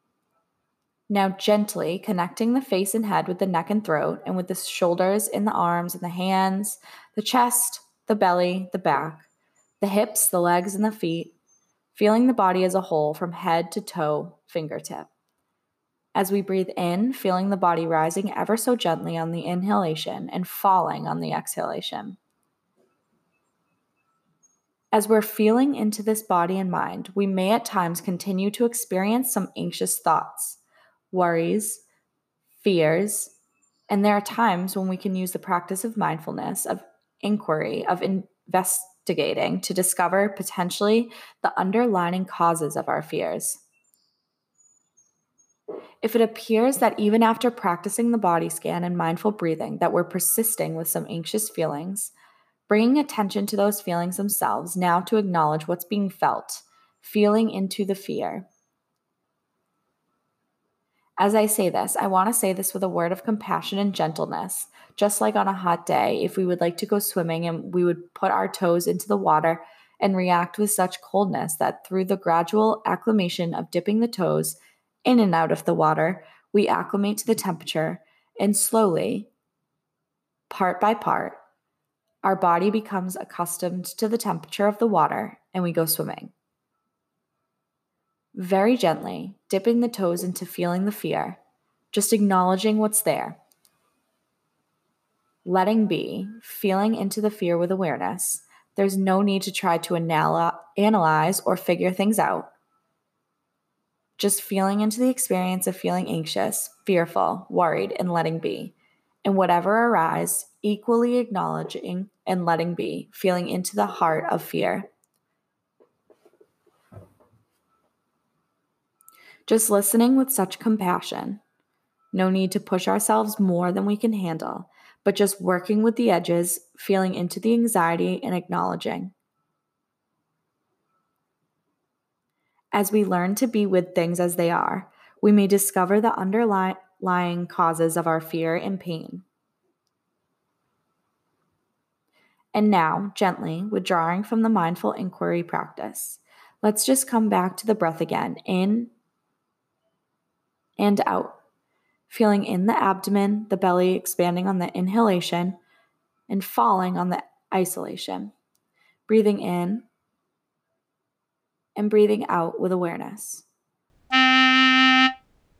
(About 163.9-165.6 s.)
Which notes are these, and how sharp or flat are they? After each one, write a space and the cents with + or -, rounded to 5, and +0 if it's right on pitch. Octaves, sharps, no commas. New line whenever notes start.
C4 -10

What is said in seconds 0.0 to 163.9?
Now, gently connecting the face and head with the neck and throat, and with the shoulders and the arms and the hands, the chest, the belly, the back, the hips, the legs, and the feet, feeling the body as a whole from head to toe, fingertip. As we breathe in, feeling the body rising ever so gently on the inhalation and falling on the exhalation. As we're feeling into this body and mind, we may at times continue to experience some anxious thoughts, worries, fears, and there are times when we can use the practice of mindfulness, of inquiry, of investigating to discover potentially the underlying causes of our fears. If it appears that even after practicing the body scan and mindful breathing that we're persisting with some anxious feelings, bringing attention to those feelings themselves now to acknowledge what's being felt, feeling into the fear. As I say this, I want to say this with a word of compassion and gentleness. Just like on a hot day, if we would like to go swimming and we would put our toes into the water and react with such coldness that through the gradual acclimation of dipping the toes in and out of the water, we acclimate to the temperature and slowly, part by part, our body becomes accustomed to the temperature of the water and we go swimming. Very gently, dipping the toes into feeling the fear, just acknowledging what's there. Letting be, feeling into the fear with awareness. There's no need to try to anal- analyze or figure things out. Just feeling into the experience of feeling anxious, fearful, worried, and letting be. And whatever arise, equally acknowledging and letting be, feeling into the heart of fear. Just listening with such compassion. No need to push ourselves more than we can handle, but just working with the edges, feeling into the anxiety and acknowledging. As we learn to be with things as they are, we may discover the underlying causes of our fear and pain. And now, gently, withdrawing from the mindful inquiry practice, let's just come back to the breath again in and out, feeling in the abdomen, the belly expanding on the inhalation and falling on the isolation. Breathing in and breathing out with awareness.